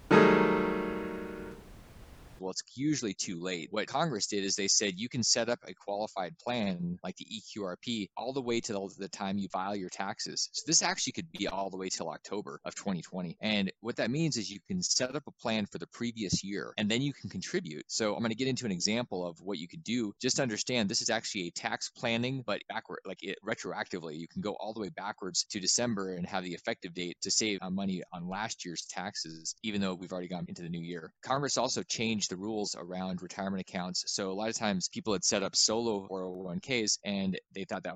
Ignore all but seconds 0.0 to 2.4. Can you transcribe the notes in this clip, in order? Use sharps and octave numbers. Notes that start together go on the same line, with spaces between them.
D#3 F#3 G3 A3 D#4 G#4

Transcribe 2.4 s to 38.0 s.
Well, it's usually too late. What Congress did is they said you can set up a qualified plan like the EQRP all the way to the time you file your taxes. So this actually could be all the way till October of 2020. And what that means is you can set up a plan for the previous year and then you can contribute. So I'm going to get into an example of what you could do. Just understand this is actually a tax planning, but backward, like it retroactively. You can go all the way backwards to December and have the effective date to save uh, money on last year's taxes, even though we've already gone into the new year. Congress also changed the rules around retirement accounts. So a lot of times people had set up solo 401ks and they thought that